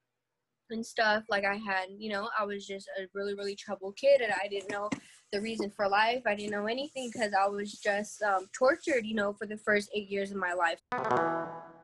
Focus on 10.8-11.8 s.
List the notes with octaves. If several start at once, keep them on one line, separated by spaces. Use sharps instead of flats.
B3
C3
A3
B2
E3